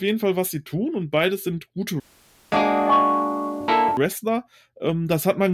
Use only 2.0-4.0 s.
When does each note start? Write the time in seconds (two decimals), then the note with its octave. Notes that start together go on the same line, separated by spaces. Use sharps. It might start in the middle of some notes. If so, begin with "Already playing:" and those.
2.52 G#3 A#3 D4 F#4 G#4
2.87 D#5 G#5 C#6
3.68 A#3 E4 A4 A5